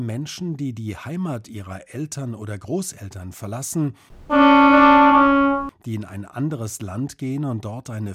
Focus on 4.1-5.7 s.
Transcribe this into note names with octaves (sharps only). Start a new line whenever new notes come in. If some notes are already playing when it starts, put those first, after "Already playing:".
C#4 D4
D4
C#4